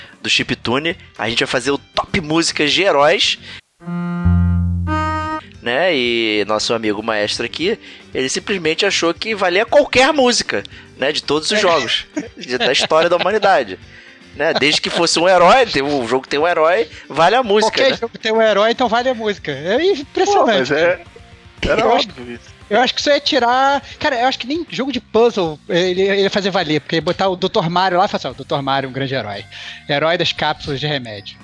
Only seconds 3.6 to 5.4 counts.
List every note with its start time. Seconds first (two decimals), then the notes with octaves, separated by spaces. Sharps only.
3.83 F3
4.25 F2
4.88 D#4